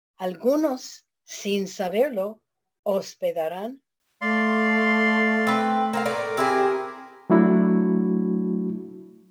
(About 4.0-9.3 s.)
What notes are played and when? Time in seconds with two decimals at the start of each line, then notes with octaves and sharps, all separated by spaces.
4.21 A3 D5 F5 C6
5.47 C4 B4
5.93 A#3 C4 A#4 F5
6.06 A2 B4 D5
6.37 C4 E4 G4 G#4
7.30 F#3 A3 D4 E4 F#4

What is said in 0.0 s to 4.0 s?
algunos, sin saberlo, hospedarán